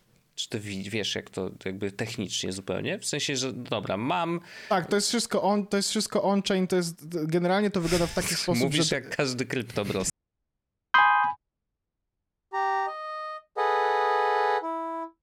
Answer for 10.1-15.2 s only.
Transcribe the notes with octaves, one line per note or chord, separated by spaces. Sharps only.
G#5 B5 C6 D#6 G6
G4 A#5
D#5
G#4 A4 B4 D#5 F#5
E4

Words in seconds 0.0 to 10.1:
Czy ty wiesz, jak to jakby technicznie zupełnie? W sensie, że dobra, mam. Tak, to jest wszystko on, to jest wszystko on-chain, to jest generalnie to wygląda w taki sposób. Mówisz że... jak każdy kryptobros.